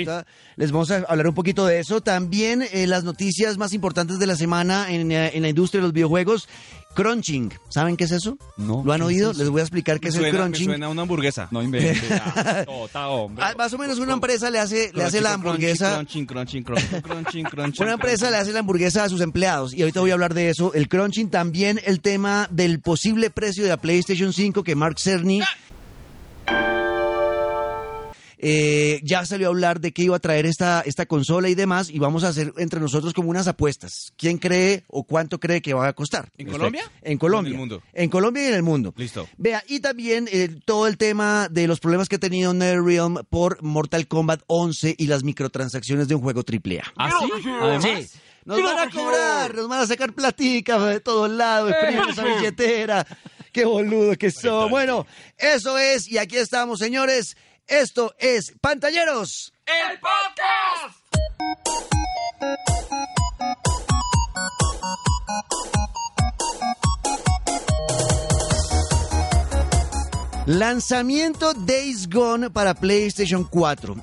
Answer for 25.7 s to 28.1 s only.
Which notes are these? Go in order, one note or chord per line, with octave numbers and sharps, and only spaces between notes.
F4 A4 D5 G5 G6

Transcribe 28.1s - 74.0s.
eh, ya salió a hablar de que iba a traer esta, esta consola y demás y vamos a hacer entre nosotros como unas apuestas. ¿Quién cree o cuánto cree que va a costar? ¿En Colombia? En Colombia. ¿O en el mundo? En Colombia y en el mundo. Listo. Vea, y también eh, todo el tema de los problemas que ha tenido NetherRealm por Mortal Kombat 11 y las microtransacciones de un juego AAA. ¿Ah, sí? Además. Sí. Nos van a cobrar, nos van a sacar platica de todos lados, exprimen esa billetera. Qué boludo que son. Bueno, eso es, y aquí estamos, señores. Esto es Pantalleros. Lanzamiento Days Gone para PlayStation 4.